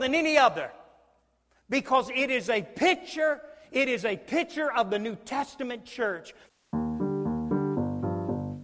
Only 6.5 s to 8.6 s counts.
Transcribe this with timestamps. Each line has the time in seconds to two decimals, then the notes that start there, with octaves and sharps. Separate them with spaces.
6.73 D#2
7.00 D3 G3
7.25 D#2
7.51 D3 G3
7.77 G1
8.03 G2 F3
8.28 G1